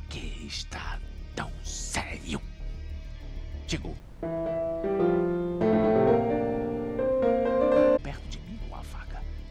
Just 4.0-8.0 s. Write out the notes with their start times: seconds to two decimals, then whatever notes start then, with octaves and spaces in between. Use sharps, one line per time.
4.23 E3 E4
4.46 E3 E4
4.84 G3 G4
4.99 F3 F4
5.61 A2 A3
5.73 A2 A3
5.84 A2 A3
5.95 C3 C4
6.07 A#3 A#4
6.30 D4 D5
6.99 C4 C5
7.22 A#3 A#4
7.45 C4 C5
7.60 D4 D5
7.72 C5
7.76 D4 D5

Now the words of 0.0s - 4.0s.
que está tão sério? Chegou